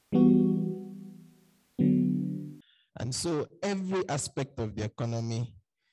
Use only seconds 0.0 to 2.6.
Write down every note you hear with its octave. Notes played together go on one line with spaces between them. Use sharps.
E3 G3 B3 F#4
D3 F#3 B3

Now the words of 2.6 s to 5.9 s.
And so every aspect of the economy